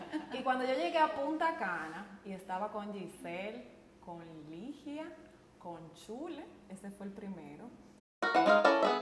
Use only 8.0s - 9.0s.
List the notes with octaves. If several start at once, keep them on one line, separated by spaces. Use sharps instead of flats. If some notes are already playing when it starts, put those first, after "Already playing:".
F#4 A#4
E3 F#5
G#3 D#4 G#4 F5
C#4 E4 A4 A#4 D5
B3 G#4 E5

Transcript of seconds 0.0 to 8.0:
y cuando yo llegué a Punta Cana y estaba con Giselle, con Ligia, con Chule, ese fue el primero,